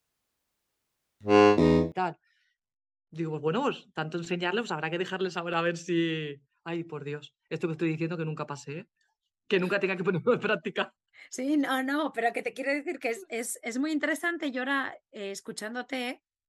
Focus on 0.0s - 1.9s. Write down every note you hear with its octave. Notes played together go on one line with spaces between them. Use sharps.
G#2
E2 D#4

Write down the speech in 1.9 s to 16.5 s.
tal. digo, pues bueno, pues tanto enseñarles, habrá que dejarles ahora a ver si. Ay, por Dios, esto que estoy diciendo que nunca pase, ¿eh? que nunca tenga que ponerlo en práctica. Sí, no, no, pero que te quiero decir que es, es, es muy interesante. Yo ahora, eh, escuchándote,